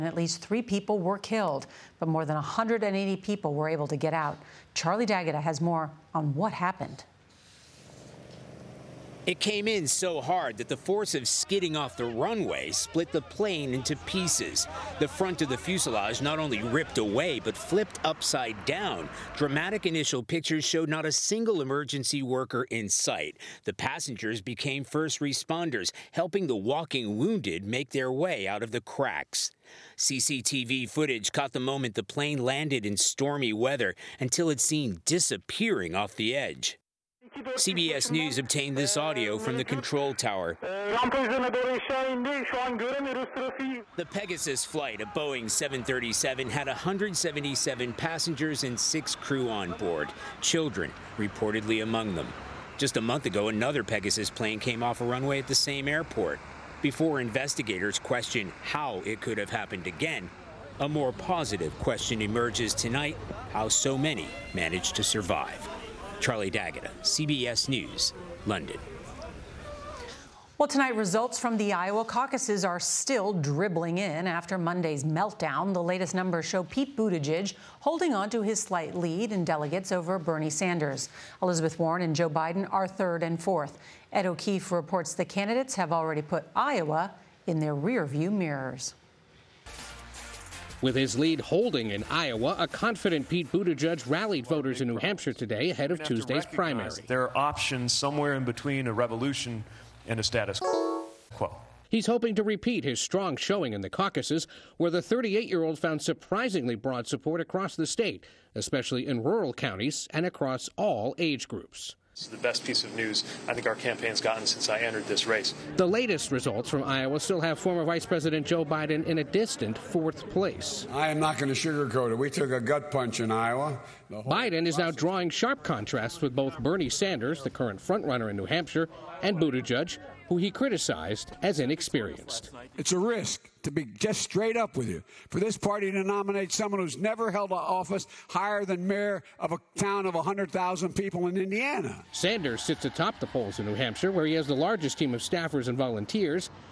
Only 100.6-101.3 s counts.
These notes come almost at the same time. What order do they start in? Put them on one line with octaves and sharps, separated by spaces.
F#4 C#5 A4 A#4 E4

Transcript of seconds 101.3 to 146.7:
quo. He's hoping to repeat his strong showing in the caucuses, where the 38 year old found surprisingly broad support across the state, especially in rural counties and across all age groups. This is the best piece of news I think our campaign's gotten since I entered this race. The latest results from Iowa still have former Vice President Joe Biden in a distant fourth place. I am not going to sugarcoat it. We took a gut punch in Iowa. Biden is now drawing sharp contrasts with both Bernie Sanders, the current frontrunner in New Hampshire, and Buttigieg, who he criticized as inexperienced. It's a risk to be just straight up with you. For this party to nominate someone who's never held an office higher than mayor of a town of 100,000 people in Indiana. Sanders sits atop the polls in New Hampshire, where he has the largest team of staffers and volunteers,